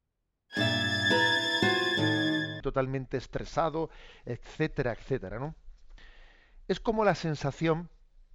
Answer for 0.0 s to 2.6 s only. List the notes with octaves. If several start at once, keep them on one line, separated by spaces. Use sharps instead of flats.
G2 A#2 E5 G#6 A6
E4 B4 A#5
F4 F#4 C5
A2 D#3